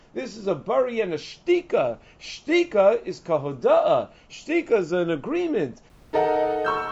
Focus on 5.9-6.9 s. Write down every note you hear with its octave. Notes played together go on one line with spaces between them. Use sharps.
D#4 A4 A#4 D#5 F#5
C#6 E6 G6